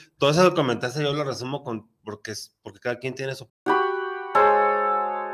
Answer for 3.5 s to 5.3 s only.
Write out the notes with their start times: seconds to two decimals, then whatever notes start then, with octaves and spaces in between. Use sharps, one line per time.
3.66 F#4 G4 B5
4.35 G#3 A4 C5 C#5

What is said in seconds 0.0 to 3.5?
todo eso que comentaste, yo lo resumo con, porque, es- porque cada quien tiene su